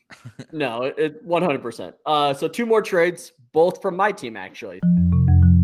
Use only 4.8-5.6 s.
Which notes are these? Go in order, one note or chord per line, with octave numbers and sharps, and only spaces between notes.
F3
F2
C3
F2
F3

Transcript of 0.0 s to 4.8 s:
No, it one hundred percent. Uh, so two more trades, both from my team actually.